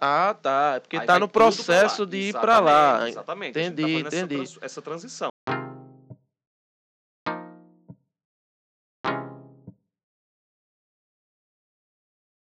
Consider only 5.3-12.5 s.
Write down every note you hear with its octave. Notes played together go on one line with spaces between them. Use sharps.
C3 D#3 G#3 C4 F4
F3 A#3 D#4
C3 E3 G#3 C#4 F4